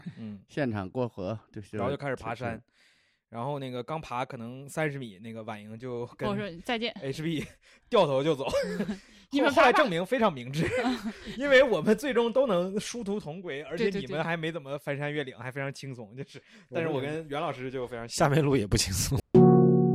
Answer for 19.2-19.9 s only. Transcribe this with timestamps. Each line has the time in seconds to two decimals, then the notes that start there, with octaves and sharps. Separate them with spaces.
19.35 C#3 F3 A#3 F#4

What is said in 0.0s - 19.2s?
嗯，现场过河就然后就开始爬山。然后那个刚爬可能三十米，那个婉莹就跟我说再见，HB 掉头就走。你们后来证明非常明智，因为我们最终都能殊途同归，而且你们还没怎么翻山越岭，还非常轻松。就是，但是我跟袁老师就非常下面路也不轻松。